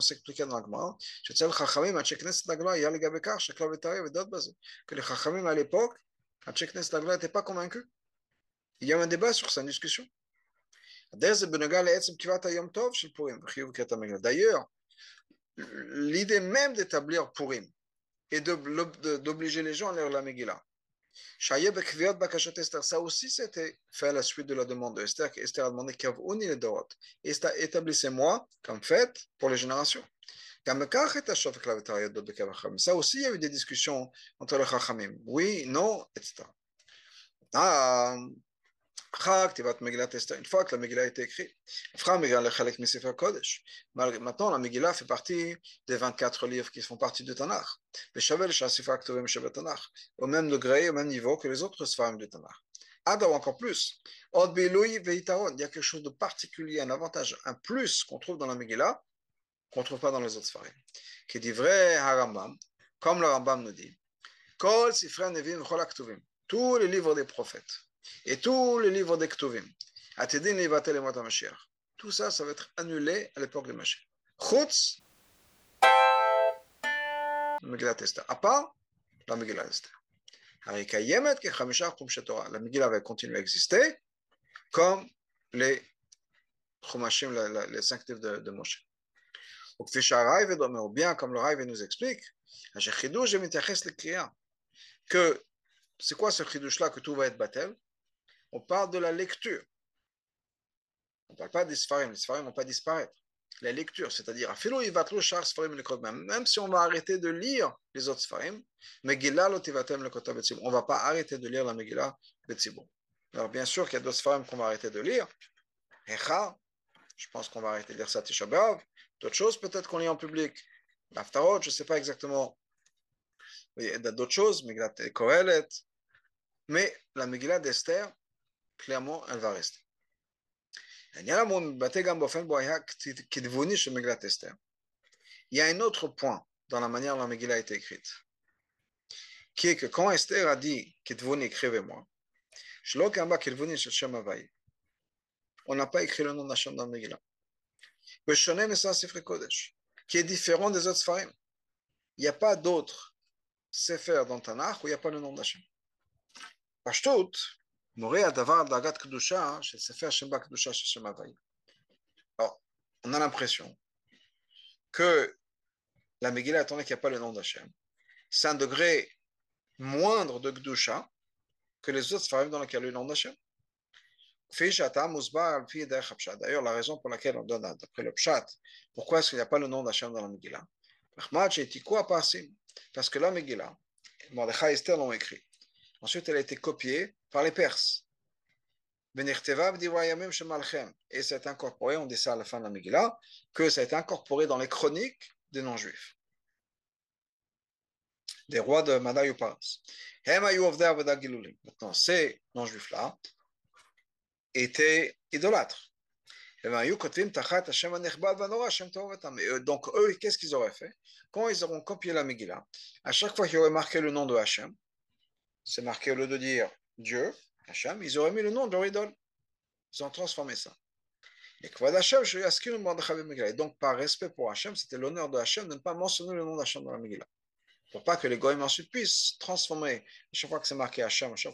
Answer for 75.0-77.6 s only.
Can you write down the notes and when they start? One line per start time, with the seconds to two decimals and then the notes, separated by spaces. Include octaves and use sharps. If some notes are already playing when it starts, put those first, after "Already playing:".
75.82 A4 C5 E5 G5
76.84 D4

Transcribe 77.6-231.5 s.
Megillat Esther. À part la Megillat Esther. La Megillah va continuer à exister comme les Chumashim, les cinq livres de, de Moshe. Ou bien comme le Raïve nous explique, que c'est quoi ce chidouche là que tout va être battel On parle de la lecture. On ne parle pas des Sfarim, les Sfarim vont pas disparaître. La lecture, c'est-à-dire, même si on va arrêter de lire les autres Sfarim, on ne va pas arrêter de lire la Megillah Betzibur. Alors, bien sûr qu'il y a d'autres Sfarim qu'on va arrêter de lire. je pense qu'on va arrêter de lire ça Tisha D'autres choses, peut-être qu'on lit en public. L'Aftarot, je ne sais pas exactement. Il y a d'autres choses, Kohelet. Mais la Megillah d'Esther, clairement, elle va rester. Il y a un autre point dans la manière dont la Megillah a été écrite, qui est que quand Esther a dit Kitvuni, écrivez-moi, on n'a pas écrit le nom d'Hachem dans la Megillah. Qui est différent des autres Sfarim. Il n'y a pas d'autres Sefer dans Tanakh où il n'y a pas le nom d'Hachem. Pashtout, alors, on a l'impression que la Megillah, attendait qu'il n'y a pas le nom d'Hachem, c'est un degré moindre de Gdusha que les autres Sfarim dans lesquels il y a le nom d'Hachem. D'ailleurs, la raison pour laquelle on donne d'après le Pshat, pourquoi est-ce qu'il n'y a pas le nom d'Hachem dans la Megillah? Parce que la Megillah, Mordechai et Esther l'ont écrit. Ensuite, elle a été copiée par les Perses. Et c'est incorporé, on dit ça à la fin de la Megillah, que ça a été incorporé dans les chroniques des non-juifs, des rois de Madaï ou Paras. Maintenant, ces non-juifs-là étaient idolâtres. Donc, eux, qu'est-ce qu'ils auraient fait? Quand ils auront copié la Megillah, à chaque fois qu'ils auraient marqué le nom de Hachem, c'est marqué au lieu de dire Dieu, Hachem, ils auraient mis le nom de leur idole. Ils ont transformé ça. Et donc, par respect pour Hachem, c'était l'honneur de Hachem de ne pas mentionner le nom d'Hachem dans la Megillah. Pour pas que les goyim ensuite puissent transformer, chaque fois que c'est marqué Hachem, chaque